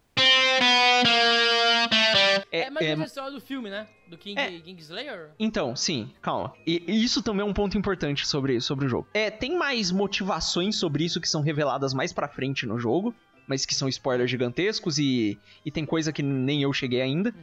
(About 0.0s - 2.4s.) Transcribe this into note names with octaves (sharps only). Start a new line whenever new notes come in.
C4
B3
A#3
A3
G3